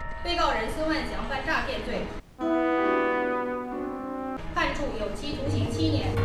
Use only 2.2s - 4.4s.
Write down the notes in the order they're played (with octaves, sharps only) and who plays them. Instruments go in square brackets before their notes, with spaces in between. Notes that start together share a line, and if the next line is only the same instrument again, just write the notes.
[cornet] B3 [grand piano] E4
[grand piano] G4
D4 F#4
[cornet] C4 [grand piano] D4 F#4